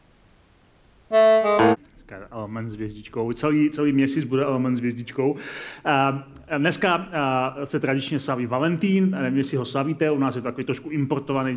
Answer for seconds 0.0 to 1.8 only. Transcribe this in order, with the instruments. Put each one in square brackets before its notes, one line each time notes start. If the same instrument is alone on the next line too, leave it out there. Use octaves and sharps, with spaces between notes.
[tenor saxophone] A3
G#3
[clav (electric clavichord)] A2 [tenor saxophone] A#3